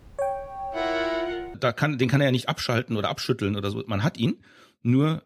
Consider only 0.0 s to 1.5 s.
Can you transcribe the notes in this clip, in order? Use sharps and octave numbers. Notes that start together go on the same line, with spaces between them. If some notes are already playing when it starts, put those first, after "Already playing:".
C#5 G5
E4 F4 A#4 F#5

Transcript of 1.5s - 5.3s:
da kann, den kann er ja nicht abschalten oder abschütteln oder so. Man hat ihn, nur